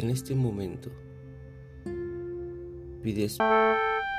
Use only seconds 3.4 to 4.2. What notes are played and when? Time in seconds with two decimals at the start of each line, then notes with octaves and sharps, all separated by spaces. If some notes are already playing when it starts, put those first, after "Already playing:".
Already playing: A3 G5
3.50 A4